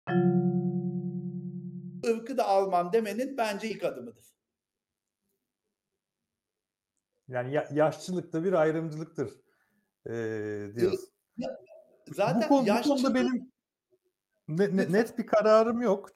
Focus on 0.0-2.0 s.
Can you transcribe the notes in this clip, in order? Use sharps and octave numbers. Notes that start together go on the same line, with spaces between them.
C#3 F3 F#3 F4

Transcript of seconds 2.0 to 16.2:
ırkı da almam demenin bence ilk adımıdır. Yani ya- yaşçılık da bir ayrımcılıktır ee, diyorsun. Zaten bu, konu, bu konuda benim ne- ne- net bir kararım yok.